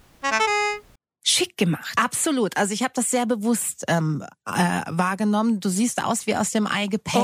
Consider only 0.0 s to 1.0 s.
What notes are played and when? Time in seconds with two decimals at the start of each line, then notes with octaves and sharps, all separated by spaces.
0.24 C#4
0.32 A3
0.39 A4
0.47 G#4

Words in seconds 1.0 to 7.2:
schick gemacht. Absolut. Also ich habe das sehr bewusst ähm, äh, wahrgenommen. Du siehst aus wie aus dem Ei gepellt.